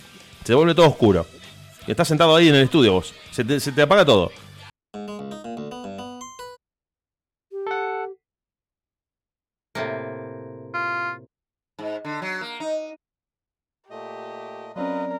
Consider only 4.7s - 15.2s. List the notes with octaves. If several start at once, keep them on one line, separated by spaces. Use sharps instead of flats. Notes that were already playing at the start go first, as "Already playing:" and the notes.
G#2
G#3
C#2
D#4
A#2
D2
B3
G2
B3
C6
B4
G4
A4 F#5
A2 C3 A#3
F4
G#2
D3
F#3
A#3
D#4
A#2 A3 G4 D#5
F#3 C4 C#4 F4 A#4 B4 D5 D#5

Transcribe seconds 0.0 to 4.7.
se vuelve todo oscuro. Y estás sentado ahí en el estudio vos, se te, se te apaga todo.